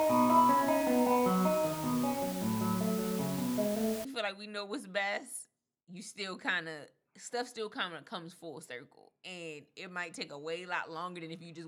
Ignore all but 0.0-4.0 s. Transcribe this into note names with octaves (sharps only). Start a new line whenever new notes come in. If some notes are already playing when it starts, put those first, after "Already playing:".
Already playing: D#4
B2
E4
C#4
D#4
B3
B3
F#3
D#4
D#3
B2
C#4
F#3
A2
F#3
A3
F#3
C#3
B2
G#3
A3